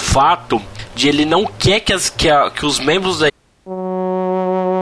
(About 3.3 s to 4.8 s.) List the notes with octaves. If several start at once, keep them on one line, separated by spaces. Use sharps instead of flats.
F#3